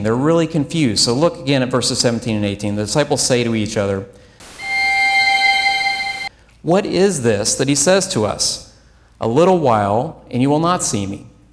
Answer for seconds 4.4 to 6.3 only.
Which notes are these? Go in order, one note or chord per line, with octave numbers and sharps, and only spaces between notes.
G5 C7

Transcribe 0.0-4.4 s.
They're really confused. So look again at verses 17 and 18. The disciples say to each other,